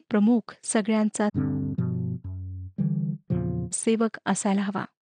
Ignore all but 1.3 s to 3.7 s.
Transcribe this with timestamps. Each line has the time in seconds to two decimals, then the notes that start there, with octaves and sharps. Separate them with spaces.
1.34 D#1 G2 D3 C4
1.78 G2 B2 F3
2.24 F#2
2.78 D3 E3 G3
3.30 E2 A#2 C#3 F3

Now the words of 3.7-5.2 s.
सेवक असायला हवा.